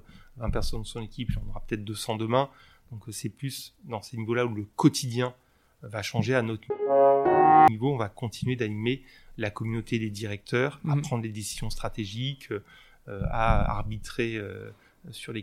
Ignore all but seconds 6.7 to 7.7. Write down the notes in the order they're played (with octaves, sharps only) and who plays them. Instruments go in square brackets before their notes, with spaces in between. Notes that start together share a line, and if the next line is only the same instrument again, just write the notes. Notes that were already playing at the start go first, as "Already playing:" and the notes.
Already playing: [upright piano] G#4
[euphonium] C#3
[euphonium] D#3 [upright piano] F#4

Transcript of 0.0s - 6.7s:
euh, 20 personnes dans son équipe, il en aura peut-être 200 demain. Donc euh, c'est plus dans ces niveaux-là où le quotidien euh, va changer à notre